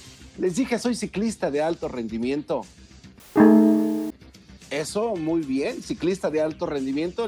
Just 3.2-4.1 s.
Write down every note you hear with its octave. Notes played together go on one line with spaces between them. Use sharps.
A3 D#4 G#4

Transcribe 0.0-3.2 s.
Les dije, soy ciclista de alto rendimiento.